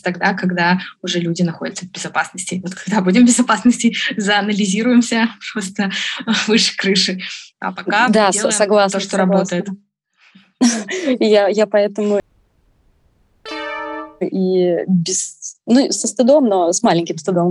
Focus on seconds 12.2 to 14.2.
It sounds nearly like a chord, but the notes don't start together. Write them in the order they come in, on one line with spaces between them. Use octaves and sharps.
A4 D5 D#4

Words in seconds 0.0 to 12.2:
тогда, когда уже люди находятся в безопасности. Вот когда будем в безопасности, заанализируемся просто выше крыши. А пока да, согласна, то, что согласна. работает. Я, я поэтому